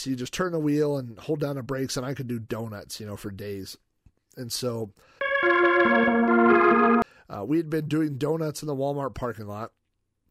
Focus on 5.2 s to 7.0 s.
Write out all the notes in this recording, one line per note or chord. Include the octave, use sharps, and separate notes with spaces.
C#5
F4
C#5
A#3
A#3
F4
G#4
A#3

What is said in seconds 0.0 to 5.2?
You just turn the wheel and hold down the brakes, and I could do donuts, you know, for days. And so